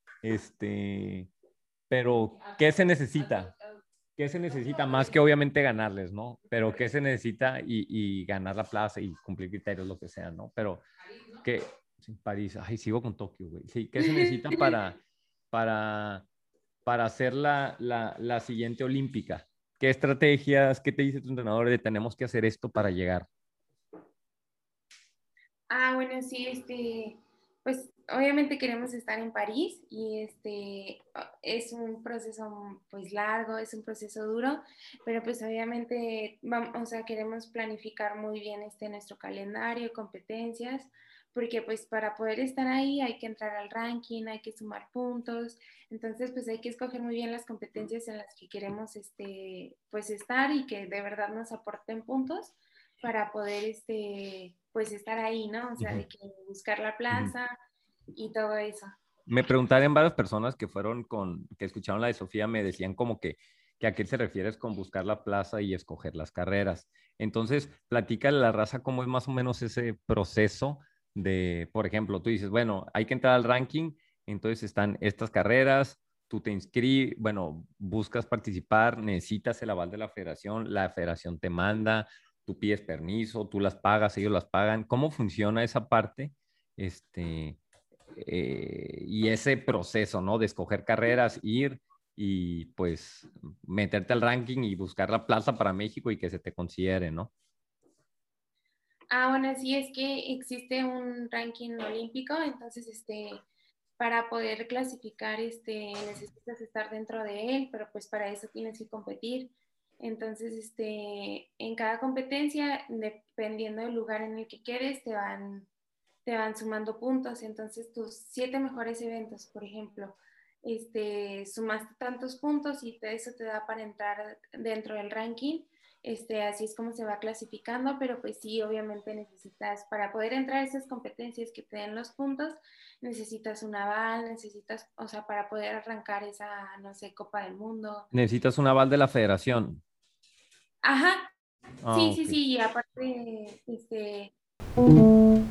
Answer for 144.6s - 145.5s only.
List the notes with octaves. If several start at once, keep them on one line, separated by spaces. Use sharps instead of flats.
B3
D#3
A3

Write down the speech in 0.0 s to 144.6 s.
Este, pero, ¿qué se necesita? ¿Qué se necesita? Más que obviamente ganarles, ¿no? Pero ¿qué se necesita? Y, y ganar la plaza y cumplir criterios, lo que sea, ¿no? Pero, ¿qué? París, ay, sigo con Tokio, güey. Sí, ¿qué se necesita para, para, para hacer la, la, la siguiente olímpica? ¿Qué estrategias, qué te dice tu entrenador de tenemos que hacer esto para llegar? Ah, bueno, sí, este, pues obviamente queremos estar en París y este es un proceso pues largo, es un proceso duro, pero pues obviamente vamos, o sea, queremos planificar muy bien este nuestro calendario, competencias, porque pues para poder estar ahí hay que entrar al ranking, hay que sumar puntos, entonces pues hay que escoger muy bien las competencias en las que queremos este pues estar y que de verdad nos aporten puntos para poder este pues estar ahí, ¿no? O sea, de que buscar la plaza y todo eso. Me preguntaron varias personas que fueron con, que escucharon la de Sofía, me decían como que, que a qué se refieres con buscar la plaza y escoger las carreras. Entonces, platícale a la raza cómo es más o menos ese proceso de, por ejemplo, tú dices, bueno, hay que entrar al ranking, entonces están estas carreras, tú te inscribes, bueno, buscas participar, necesitas el aval de la federación, la federación te manda, tú pides permiso, tú las pagas, ellos las pagan. ¿Cómo funciona esa parte? Este, eh, y ese proceso, ¿no? De escoger carreras, ir y pues meterte al ranking y buscar la plaza para México y que se te considere, ¿no? Ah, bueno, sí, es que existe un ranking olímpico, entonces, este, para poder clasificar, este, necesitas estar dentro de él, pero pues para eso tienes que competir. Entonces, este, en cada competencia, dependiendo del lugar en el que quieres, te van te van sumando puntos. Entonces, tus siete mejores eventos, por ejemplo, este, sumaste tantos puntos y eso te da para entrar dentro del ranking. Este, así es como se va clasificando, pero pues sí, obviamente necesitas, para poder entrar a esas competencias que te den los puntos, necesitas un aval, necesitas, o sea, para poder arrancar esa, no sé, Copa del Mundo. Necesitas un aval de la federación. Ajá. Ah, sí, sí, sí, y aparte, este,